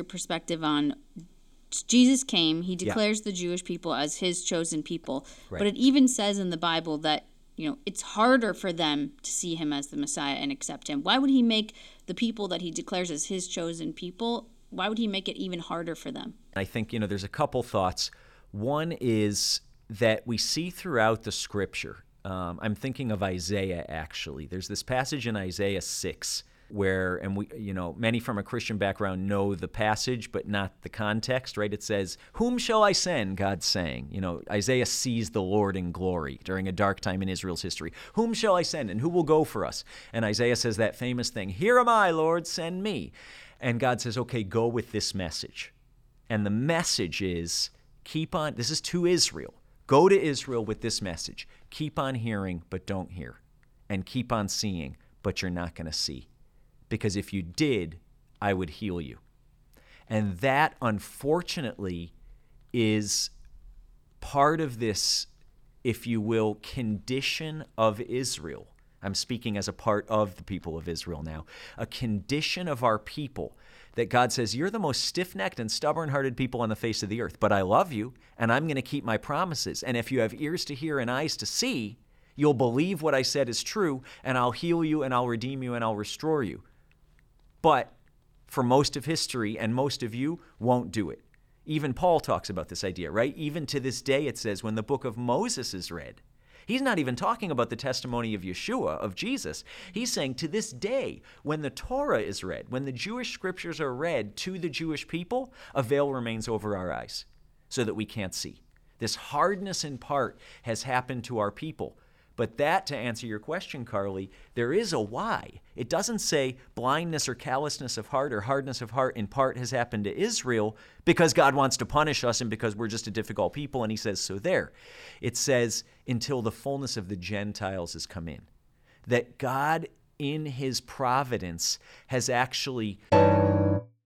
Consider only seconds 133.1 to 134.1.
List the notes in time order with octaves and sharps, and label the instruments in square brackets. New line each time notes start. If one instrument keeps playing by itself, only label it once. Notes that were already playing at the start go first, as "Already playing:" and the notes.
[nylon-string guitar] G2 E3 D#4 C#5 A5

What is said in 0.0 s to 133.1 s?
perspective on Jesus came, he declares yeah. the Jewish people as his chosen people, right. but it even says in the Bible that you know it's harder for them to see him as the Messiah and accept him. Why would he make the people that he declares as his chosen people? Why would he make it even harder for them? I think you know there's a couple thoughts. One is that we see throughout the scripture. Um, I'm thinking of Isaiah actually. There's this passage in Isaiah 6 where, and we, you know, many from a Christian background know the passage, but not the context, right? It says, Whom shall I send? God's saying. You know, Isaiah sees the Lord in glory during a dark time in Israel's history. Whom shall I send? And who will go for us? And Isaiah says that famous thing, Here am I, Lord, send me. And God says, Okay, go with this message. And the message is, keep on, this is to Israel. Go to Israel with this message. Keep on hearing, but don't hear. And keep on seeing, but you're not going to see. Because if you did, I would heal you. And that, unfortunately, is part of this, if you will, condition of Israel. I'm speaking as a part of the people of Israel now. A condition of our people that God says, You're the most stiff necked and stubborn hearted people on the face of the earth, but I love you and I'm going to keep my promises. And if you have ears to hear and eyes to see, you'll believe what I said is true, and I'll heal you and I'll redeem you and I'll restore you. But for most of history, and most of you won't do it. Even Paul talks about this idea, right? Even to this day, it says when the book of Moses is read, He's not even talking about the testimony of Yeshua, of Jesus. He's saying to this day, when the Torah is read, when the Jewish scriptures are read to the Jewish people, a veil remains over our eyes so that we can't see. This hardness in part has happened to our people. But that, to answer your question, Carly, there is a why. It doesn't say blindness or callousness of heart or hardness of heart in part has happened to Israel because God wants to punish us and because we're just a difficult people, and He says so there. It says until the fullness of the Gentiles has come in. That God in his providence has actually,